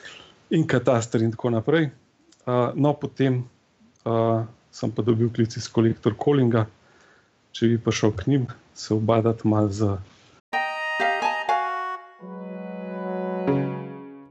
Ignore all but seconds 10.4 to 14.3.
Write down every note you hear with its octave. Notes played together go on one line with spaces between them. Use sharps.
D#5 G5 A#5
G4 F5
G#5 A5
F#4 F5 G#5
F#3 G#3 B4
C#3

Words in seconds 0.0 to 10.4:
in katastre in tako naprej. Uh, no, potem uh, sem pa dobil klic iz kolektor Kolinga če bi prišel k njim, se obadati malo z